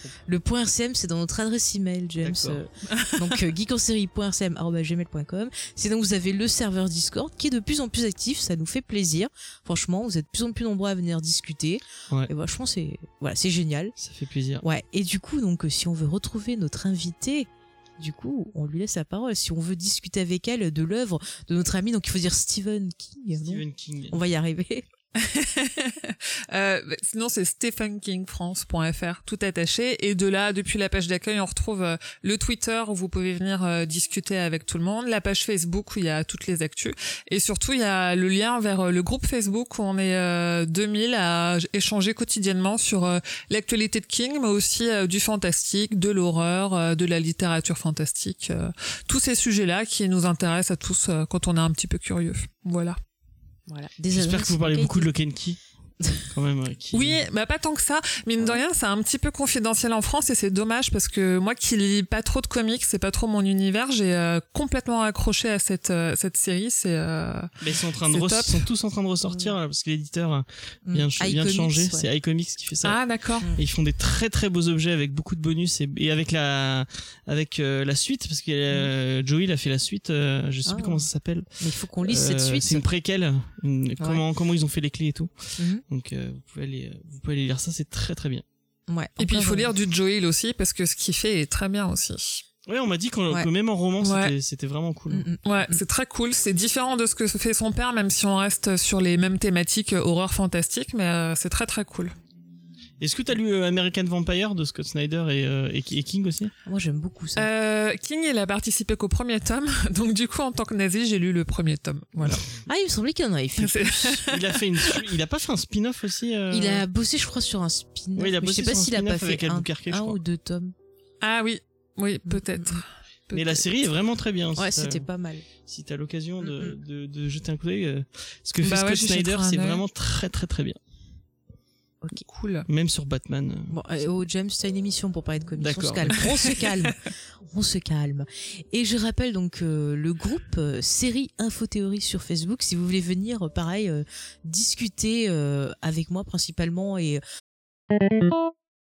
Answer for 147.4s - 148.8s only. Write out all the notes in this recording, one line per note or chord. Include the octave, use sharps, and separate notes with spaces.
G#3
G3
A3
F3
E4